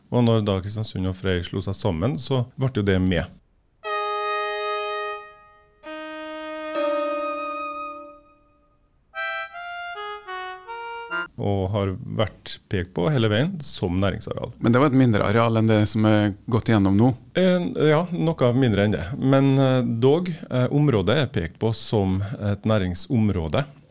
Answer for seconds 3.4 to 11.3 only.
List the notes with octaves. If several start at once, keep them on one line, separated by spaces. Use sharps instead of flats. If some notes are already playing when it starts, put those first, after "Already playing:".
G#4 D#5
D#4
D4 E4 D5 D#6
E5 G5
F5
G#4
F#4
A#4
F3 E4 F6